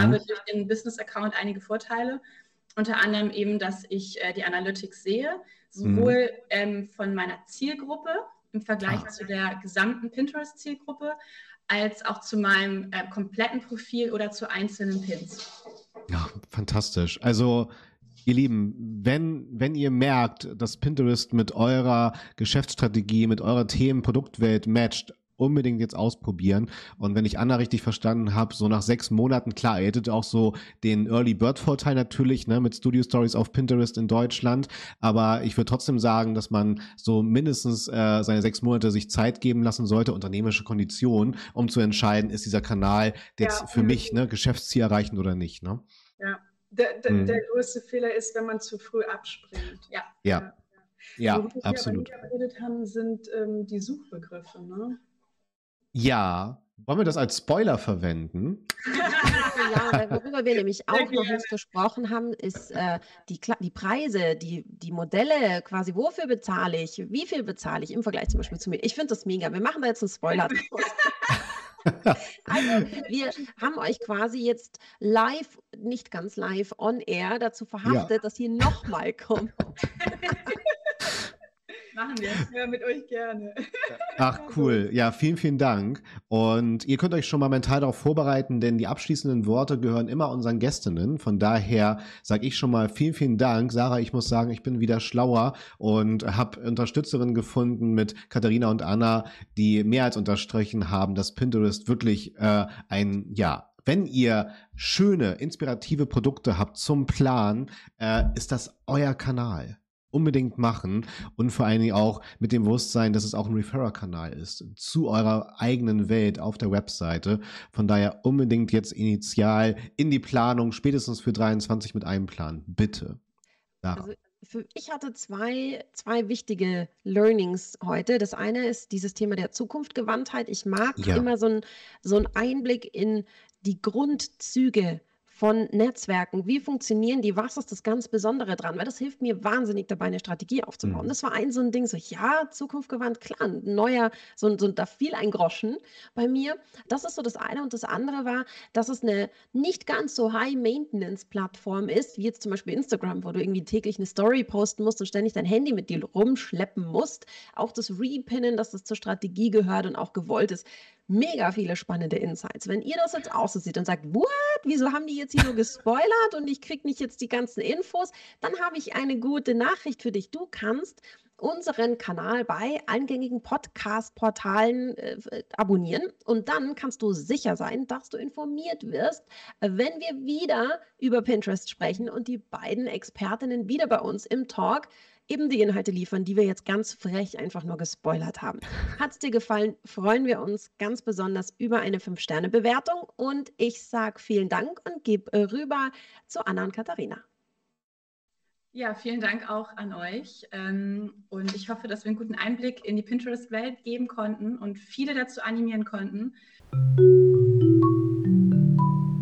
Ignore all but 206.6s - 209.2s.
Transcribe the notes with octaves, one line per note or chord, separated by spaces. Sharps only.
C3
F#4
A#2
E4
C#6
F#3
D3
B5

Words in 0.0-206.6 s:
habe durch den Business-Account einige Vorteile. Unter anderem eben, dass ich äh, die Analytics sehe, sowohl mhm. ähm, von meiner Zielgruppe, im Vergleich ah. zu der gesamten Pinterest-Zielgruppe, als auch zu meinem äh, kompletten Profil oder zu einzelnen Pins. Ja, fantastisch. Also Ihr Lieben, wenn, wenn ihr merkt, dass Pinterest mit eurer Geschäftsstrategie, mit eurer Themen, Produktwelt matcht, unbedingt jetzt ausprobieren. Und wenn ich Anna richtig verstanden habe, so nach sechs Monaten, klar, ihr hättet auch so den Early Bird Vorteil natürlich, ne, mit Studio Stories auf Pinterest in Deutschland. Aber ich würde trotzdem sagen, dass man so mindestens äh, seine sechs Monate sich Zeit geben lassen sollte, unternehmerische Konditionen, um zu entscheiden, ist dieser Kanal jetzt ja, für mich ne, Geschäftsziel erreichend oder nicht. Ne? Ja, der, der, mhm. der größte Fehler ist, wenn man zu früh abspringt. Ja. Ja. Ja, ja absolut. Was wir geredet haben, sind ähm, die Suchbegriffe. Ne? Ja. Wollen wir das als Spoiler verwenden? ja, worüber wir nämlich auch noch nicht gesprochen haben, ist äh, die, die Preise, die, die Modelle, quasi, wofür bezahle ich, wie viel bezahle ich im Vergleich zum Beispiel zu mir. Ich finde das mega. Wir machen da jetzt einen Spoiler draus. also, wir haben euch quasi jetzt live, nicht ganz live, on air dazu verhaftet, ja. dass ihr nochmal kommt. Machen wir. Ja, mit euch gerne. Ach, cool. Ja, vielen, vielen Dank. Und ihr könnt euch schon mal mental darauf vorbereiten, denn die abschließenden Worte gehören immer unseren Gästinnen. Von daher sage ich schon mal vielen, vielen Dank. Sarah, ich muss sagen, ich bin wieder schlauer und habe Unterstützerinnen gefunden mit Katharina und Anna, die mehr als unterstrichen haben, dass Pinterest wirklich äh, ein, ja, wenn ihr schöne, inspirative Produkte habt zum Plan, äh, ist das euer Kanal unbedingt machen und vor allen Dingen auch mit dem Bewusstsein, dass es auch ein Referrer-Kanal ist zu eurer eigenen Welt auf der Webseite. Von daher unbedingt jetzt initial in die Planung, spätestens für 23 mit einplanen. Bitte. Sarah. Also für, ich hatte zwei, zwei wichtige Learnings heute. Das eine ist dieses Thema der Zukunftgewandtheit. Ich mag ja. immer so ein, so ein Einblick in die Grundzüge von Netzwerken. Wie funktionieren die? Was ist das ganz Besondere dran? Weil das hilft mir wahnsinnig dabei, eine Strategie aufzubauen. Mhm. Das war ein so ein Ding, so, ja, zukunftgewandt, klar, ein neuer, so, so, da fiel ein Groschen bei mir. Das ist so das eine. Und das andere war, dass es eine nicht ganz so High-Maintenance-Plattform ist, wie jetzt zum Beispiel Instagram, wo du irgendwie täglich eine Story posten musst und ständig dein Handy mit dir rumschleppen musst. Auch das Repinnen, dass das zur Strategie gehört und auch gewollt ist mega viele spannende Insights. Wenn ihr das jetzt auch so seht und sagt, what, wieso haben die jetzt hier nur gespoilert und ich kriege nicht jetzt die ganzen Infos, dann habe ich eine gute Nachricht für dich. Du kannst unseren Kanal bei eingängigen Podcast-Portalen äh, abonnieren und dann kannst du sicher sein, dass du informiert wirst, wenn wir wieder über Pinterest sprechen und die beiden Expertinnen wieder bei uns im Talk eben die Inhalte liefern, die wir jetzt ganz frech einfach nur gespoilert haben. Hat es dir gefallen, freuen wir uns ganz besonders über eine 5-Sterne-Bewertung und ich sage vielen Dank und gebe rüber zu Anna und Katharina. Ja, vielen Dank auch an euch. Ähm, und ich hoffe, dass wir einen guten Einblick in die Pinterest-Welt geben konnten und viele dazu animieren konnten,